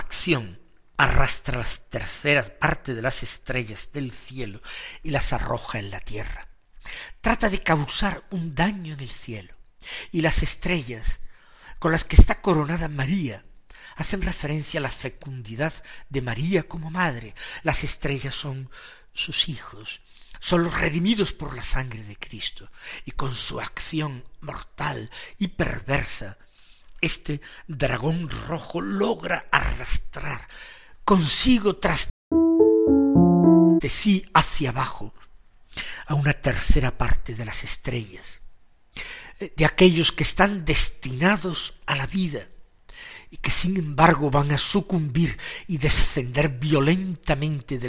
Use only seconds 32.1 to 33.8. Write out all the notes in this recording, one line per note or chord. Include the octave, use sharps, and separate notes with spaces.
E4
A4
C#4
F3
E4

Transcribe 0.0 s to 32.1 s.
acción, arrastra las terceras partes de las estrellas del cielo y las arroja en la tierra. Trata de causar un daño en el cielo. Y las estrellas con las que está coronada María hacen referencia a la fecundidad de María como madre. Las estrellas son sus hijos, son los redimidos por la sangre de Cristo, y con su acción mortal y perversa, este dragón rojo logra arrastrar consigo tras